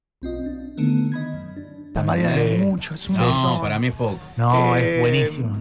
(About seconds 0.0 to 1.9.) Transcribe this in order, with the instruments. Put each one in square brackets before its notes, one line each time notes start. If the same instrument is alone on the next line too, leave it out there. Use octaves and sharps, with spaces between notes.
[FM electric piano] B1 C4 F4 D#5
D4
D3 D#3 A3 B3
D#5 B5 G#6
F#2
D4